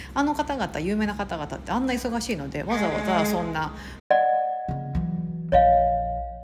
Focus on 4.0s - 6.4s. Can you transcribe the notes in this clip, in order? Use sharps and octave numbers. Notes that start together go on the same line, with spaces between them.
D5 D#5 F#5
C#3 A#3
E3 F#3
A#1 F2 C#5 D#5 F5